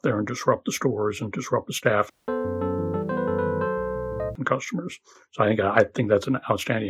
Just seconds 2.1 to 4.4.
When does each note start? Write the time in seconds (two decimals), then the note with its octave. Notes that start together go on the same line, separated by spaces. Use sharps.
2.28 B3 A4 C5
2.45 F#2
2.61 F#2 A4
2.78 E3
2.94 G3 A4
3.09 B3 C5
3.17 B4
3.28 F#2 A4
3.38 B4
3.45 D#3
3.61 F#3 A4 C5
3.77 B1
3.95 B1
4.12 A2
4.20 D#5